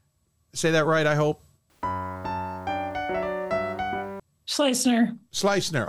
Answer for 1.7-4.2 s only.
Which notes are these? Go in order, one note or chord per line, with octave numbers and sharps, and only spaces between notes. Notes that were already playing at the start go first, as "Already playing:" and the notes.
F#2 B5
F#2 A5
D4 G5
F#5
F#3
E5
D5
G2 E5
F#5
G3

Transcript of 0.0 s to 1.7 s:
say that right? I hope.